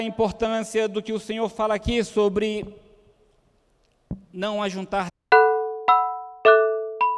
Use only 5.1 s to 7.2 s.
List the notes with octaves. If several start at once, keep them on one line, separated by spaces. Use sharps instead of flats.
A4 F#5 B5 F#6
F#5 B5 E6
A4 E5 D6 F#6
B5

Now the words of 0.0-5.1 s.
a importância do que o Senhor fala aqui sobre não ajuntar